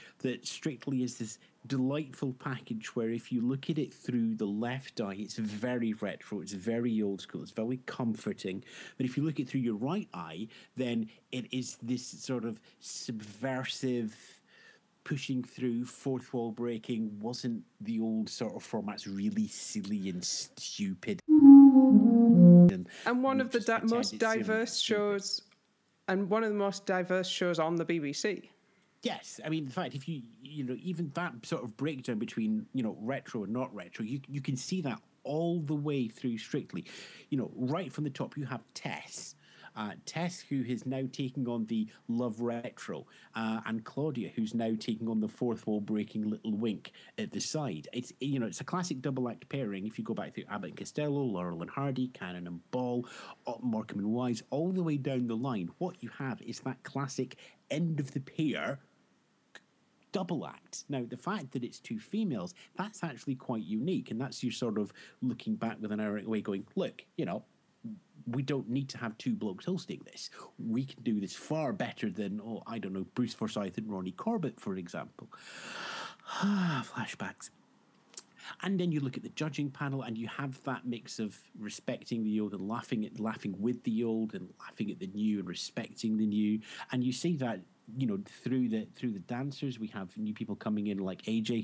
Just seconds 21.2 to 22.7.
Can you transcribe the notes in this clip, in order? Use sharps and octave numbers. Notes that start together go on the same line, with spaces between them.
D#4
C#4
C4
G#3
A#3
F3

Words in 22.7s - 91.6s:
and and one of the di- most diverse shows and one of the most diverse shows on the BBC. Yes, I mean, in fact, if you you know even that sort of breakdown between you know retro and not retro, you you can see that all the way through Strictly. You know, right from the top, you have Tess, uh, Tess, who is now taking on the Love Retro, uh, and Claudia, who's now taking on the fourth wall breaking little wink at the side. It's you know it's a classic double act pairing. If you go back through Abbott and Costello, Laurel and Hardy, Cannon and Ball, Morecambe and Wise, all the way down the line, what you have is that classic end of the pair double act. Now, the fact that it's two females, that's actually quite unique. And that's you sort of looking back with an ironic way going, look, you know, we don't need to have two blokes hosting this. We can do this far better than, oh, I don't know, Bruce Forsyth and Ronnie Corbett, for example. Ah, flashbacks. And then you look at the judging panel, and you have that mix of respecting the old and laughing at laughing with the old, and laughing at the new and respecting the new. And you see that you know through the through the dancers we have new people coming in like aj